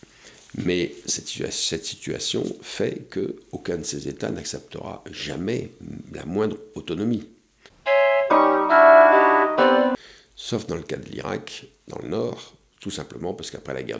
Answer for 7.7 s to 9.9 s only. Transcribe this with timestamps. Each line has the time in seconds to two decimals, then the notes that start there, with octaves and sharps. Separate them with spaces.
7.86 C#5 E5 G#5 C6
8.30 G3 C#4 D#4 G4 C#6
8.70 D4 E4 F#4 E5 F6
9.11 G4 D#5
9.58 B3 C4 G4 A4 D5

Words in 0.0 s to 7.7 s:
Mais cette, situation fait qu'aucun de ces États n'acceptera jamais la moindre autonomie